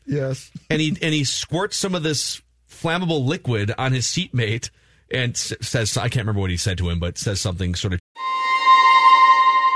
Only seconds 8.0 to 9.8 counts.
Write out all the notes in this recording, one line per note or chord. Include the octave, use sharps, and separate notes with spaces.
A#5 C6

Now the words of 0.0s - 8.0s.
Yes. And he and he squirts some of this flammable liquid on his seatmate and says I can't remember what he said to him, but says something sort of